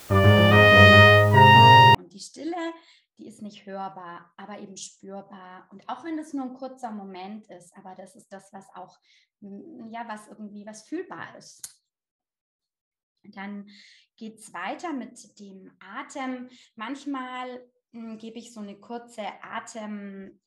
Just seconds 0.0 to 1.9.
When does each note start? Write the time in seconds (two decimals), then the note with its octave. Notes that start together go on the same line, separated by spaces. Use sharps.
0.10 G2 D5
0.24 G#2
0.38 F2
0.51 G#2 D#5
0.72 G2
0.92 G#2
1.34 C3 A#5
1.55 A#2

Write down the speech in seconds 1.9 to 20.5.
Und die Stille, die ist nicht hörbar, aber eben spürbar. Und auch wenn es nur ein kurzer Moment ist, aber das ist das, was auch, mm, ja, was irgendwie was fühlbar ist. Dann geht es weiter mit dem Atem. Manchmal mm, gebe ich so eine kurze Atem.